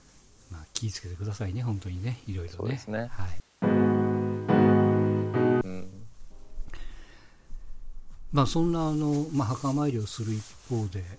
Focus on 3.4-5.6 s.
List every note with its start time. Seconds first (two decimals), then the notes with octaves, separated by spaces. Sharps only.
3.62 G#2 D#3 G#3 B3 F#4
4.49 G#2 D#3 G#3 B3 F#4
5.34 B2 G#3 D#4